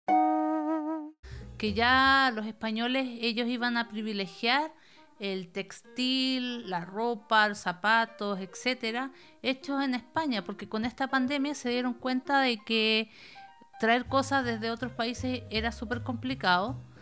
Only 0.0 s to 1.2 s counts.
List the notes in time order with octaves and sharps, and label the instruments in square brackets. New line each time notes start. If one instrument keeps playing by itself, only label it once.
[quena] D#4 [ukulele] F#5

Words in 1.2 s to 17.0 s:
que ya los españoles ellos iban a privilegiar el textil, la ropa, los zapatos, etcétera, hechos en España, porque con esta pandemia se dieron cuenta de que traer cosas desde otros países era súper complicado,